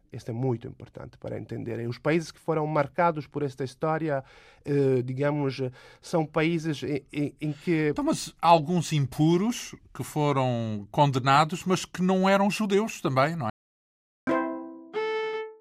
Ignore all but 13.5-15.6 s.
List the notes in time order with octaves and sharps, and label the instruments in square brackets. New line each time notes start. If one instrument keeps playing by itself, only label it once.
[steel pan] C4 E4 C5
[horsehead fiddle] A4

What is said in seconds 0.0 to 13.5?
Isto é muito importante para entender. E os países que foram marcados por esta história, eh, digamos, são países em, em, em, que. Então, mas há alguns impuros que foram condenados, mas que não eram judeus também, não